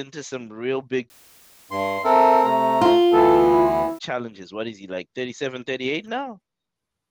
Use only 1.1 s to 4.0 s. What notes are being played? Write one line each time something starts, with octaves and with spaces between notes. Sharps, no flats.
G2 C6
C4 A4 A#4 E5
C3 A3 A#5
F4
D2 E3 B3 A4
E4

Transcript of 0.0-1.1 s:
into some real big